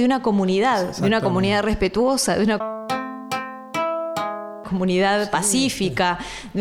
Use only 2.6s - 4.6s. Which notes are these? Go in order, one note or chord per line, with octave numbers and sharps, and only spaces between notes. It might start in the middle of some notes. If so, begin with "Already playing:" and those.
Already playing: A3
C4
C4
E4
G#3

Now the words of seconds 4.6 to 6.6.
comunidad pacífica, de